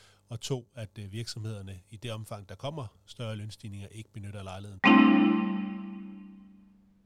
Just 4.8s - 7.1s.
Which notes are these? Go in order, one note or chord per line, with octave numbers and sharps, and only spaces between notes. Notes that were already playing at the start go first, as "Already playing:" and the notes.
G3 A3 C4 D4 E4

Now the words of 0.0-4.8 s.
og to, at øh, virksomhederne i det omfang, der kommer større lønstigninger, ikke benytter lejligheden